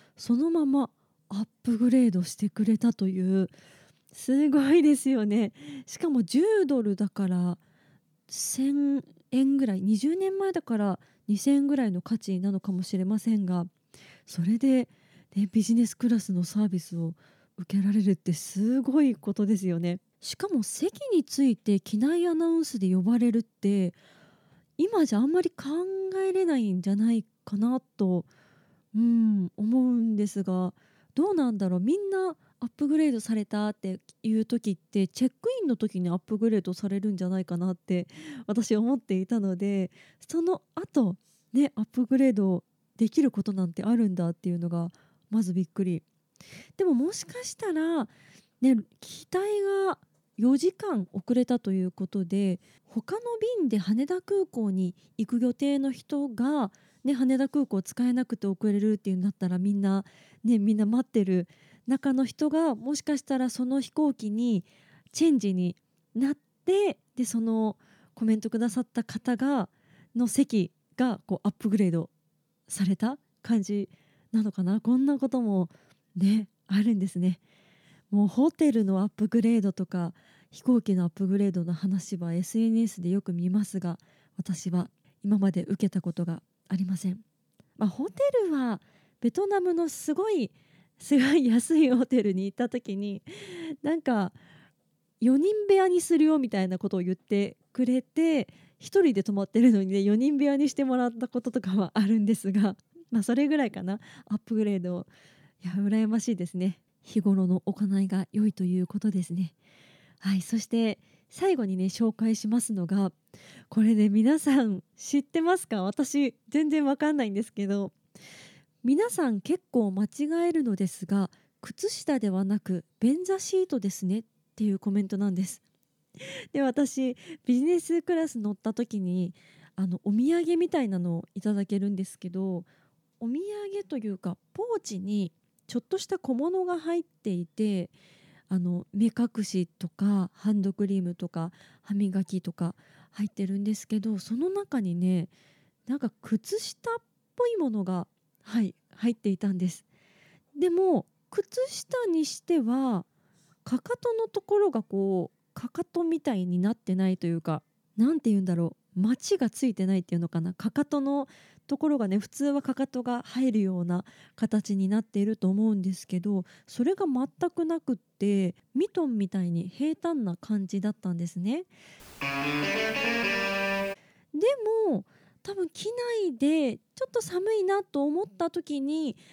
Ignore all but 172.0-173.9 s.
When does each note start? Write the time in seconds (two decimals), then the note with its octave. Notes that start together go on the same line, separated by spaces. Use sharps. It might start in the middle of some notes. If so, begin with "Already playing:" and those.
172.22 C#3
172.42 D3
172.62 G3
172.76 A3
172.96 C#4
173.04 A#3
173.24 G3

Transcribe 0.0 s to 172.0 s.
そのままアップグレードしてくれたというすごいですよね しかも10ドルだから 1000円ぐらい20年前だから2000円ぐらいの価値なのかもしれませんが それで、ね、ビジネスクラスのサービスを受けられるってすごいことですよね。しかも席について機内アナウンスで呼ばれるって今じゃあんまり考えれないんじゃないかなと、うん、思うんですがどうなんだろうみんなアップグレードされたっていう時ってチェックインの時にアップグレードされるんじゃないかなって私思っていたのでその後ねアップグレードできることなんてあるんだっていうのがまずびっくり。でももしかしたらね機体が 4時間遅れたということで他の 便で羽田空港に行く予定の人が、ね、羽田空港使えなくて遅れるっていうんだったらみんな、ね、みんな待ってる中の人がもしかしたらその飛行機にチェンジになってでそのコメントくださった方がの席がこうアップグレードされた感じなのかなこんなこともねあるんですね。もうホテルのアップグレードとか 飛行機のアップグレードの話は SNS でよく見ますが 私は今まで受けたことがありません。まあ、ホテルはベトナムのすごいすごい安いホテルに行った時になんか 4人部屋にするよみたいなことを言ってくれて 1人で泊まってるのにね4人部屋にしてもらったこととかはあるんですが まあそれぐらいかなアップグレードいや羨ましいですね日頃の行いが良いということですね。はい、そして最後にね紹介しますのがこれね皆さん知ってますか？私全然わかんないんですけど皆さん結構間違えるのですが靴下ではなく便座シートですねっていうコメントなんです。で私ビジネスクラス乗った時にあのお土産みたいなのをいただけるんですけどお土産というかポーチにちょっとした小物が入っていてあの目隠しとかハンドクリームとか歯磨きとか入ってるんですけどその中にねなんか靴下っぽいものが、はい、入っていたんです。でも靴下にしてはかかとのところがこうかかとみたいになってないというか何て言うんだろう町がついてないっていうのかな。かかとのところがね普通はかかとが入るような形になっていると思うんですけどそれが全くなくってミトンみたいに平坦な感じだったんですね。